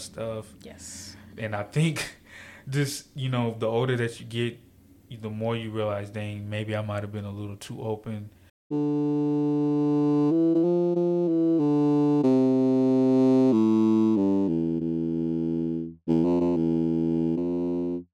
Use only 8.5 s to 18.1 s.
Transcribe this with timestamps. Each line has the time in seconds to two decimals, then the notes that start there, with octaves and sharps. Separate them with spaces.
8.71 D3
10.31 E3
10.55 E3
10.64 F3
10.96 F3
11.28 E3
11.59 D3
12.23 C3
13.52 A2
14.16 G2
14.48 E2
14.80 E2
16.08 E2
16.24 F2
16.40 F2
16.56 E2
17.37 F2